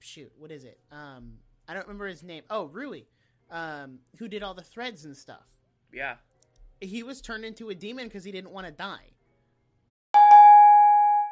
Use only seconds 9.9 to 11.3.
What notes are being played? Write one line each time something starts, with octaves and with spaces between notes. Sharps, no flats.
G#5
G#5